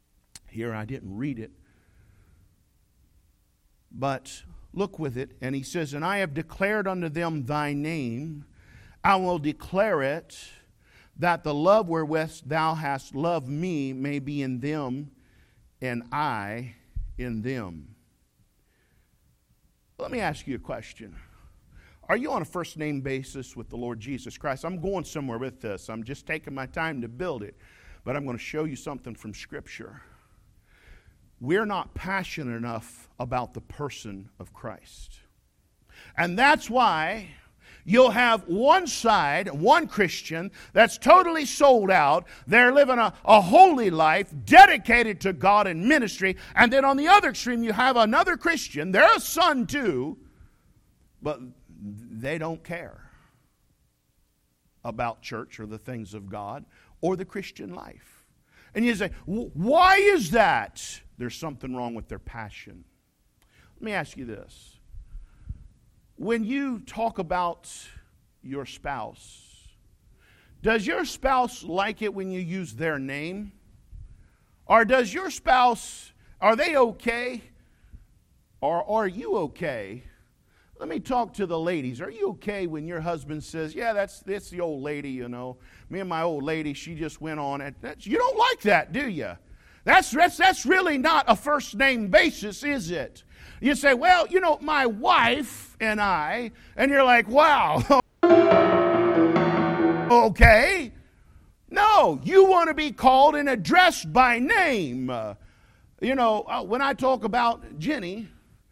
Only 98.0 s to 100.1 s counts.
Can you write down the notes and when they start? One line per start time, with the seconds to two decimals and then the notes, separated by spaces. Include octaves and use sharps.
98.23 F4
98.29 A#2 E4 G4
98.51 A#1
98.72 A#1
98.93 A#2
99.15 E3
99.36 E2
99.57 E2
99.78 E3